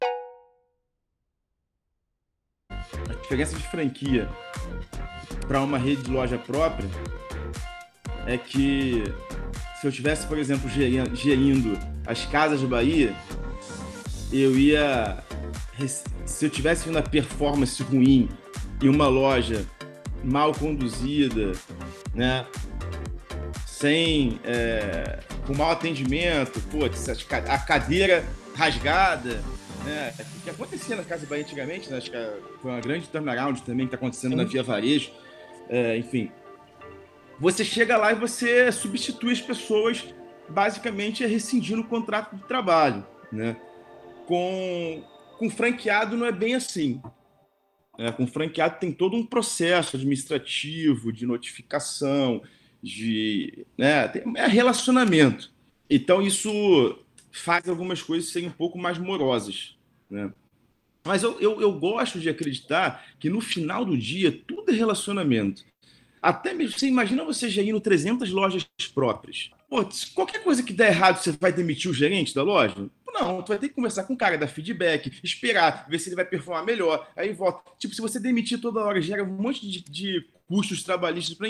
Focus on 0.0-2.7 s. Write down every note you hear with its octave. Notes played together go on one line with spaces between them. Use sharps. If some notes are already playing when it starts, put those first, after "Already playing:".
B4 F#5 G#5 A#5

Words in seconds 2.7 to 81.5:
A diferença de franquia para uma rede de loja própria é que se eu tivesse, por exemplo, gerindo as casas de Bahia, eu ia se eu tivesse uma performance ruim e uma loja mal conduzida, né? Sem é, com mau atendimento, putz, a cadeira rasgada, né? O que acontecia na Casa Bahia antigamente, né? Acho que foi uma grande turnaround também que está acontecendo Sim. na Via Varejo. É, enfim, você chega lá e você substitui as pessoas basicamente rescindindo o contrato de trabalho, né? Com com franqueado não é bem assim. É, com franqueado tem todo um processo administrativo de notificação, de né, é relacionamento. Então isso faz algumas coisas serem um pouco mais morosas. Né? Mas eu, eu, eu gosto de acreditar que no final do dia tudo é relacionamento. Até mesmo, você imagina você gerindo 300 lojas próprias. Pô, qualquer coisa que der errado, você vai demitir o gerente da loja? Não, tu vai ter que conversar com o cara, dar feedback, esperar, ver se ele vai performar melhor. Aí volta. Tipo, se você demitir toda hora, gera um monte de, de custos trabalhistas para a